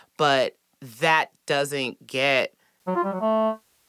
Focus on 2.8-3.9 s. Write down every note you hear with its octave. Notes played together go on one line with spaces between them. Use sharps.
F#3
F4
G3
F#3
A3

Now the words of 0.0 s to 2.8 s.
but that doesn't get